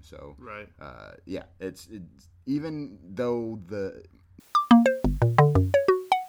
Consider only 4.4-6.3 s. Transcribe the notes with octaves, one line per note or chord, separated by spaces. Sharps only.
D6
A#3
C5
G1
A#2
D3
F#2
C#5
F#4
F#5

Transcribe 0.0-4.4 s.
So Right. uh, yeah, it's, it's even though the